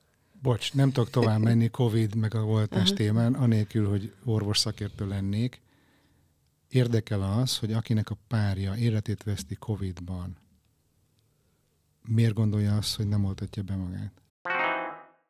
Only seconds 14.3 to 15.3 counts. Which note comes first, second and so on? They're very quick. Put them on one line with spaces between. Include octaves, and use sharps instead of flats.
F3 F#4 C4 D#4 E3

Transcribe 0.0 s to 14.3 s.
bocs, nem tudok tovább menni Covid meg a oltás uh-huh. témán, anélkül, hogy orvos szakértő lennék. Érdekel az, hogy akinek a párja életét veszti Covid-ban, miért gondolja azt, hogy nem oltatja be magát?